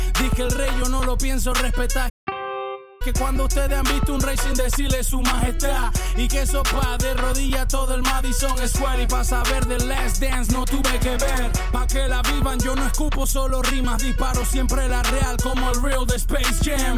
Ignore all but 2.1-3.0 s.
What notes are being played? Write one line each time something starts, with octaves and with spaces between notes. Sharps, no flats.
G4 C5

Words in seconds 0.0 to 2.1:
dije el rey, yo no lo pienso respetar.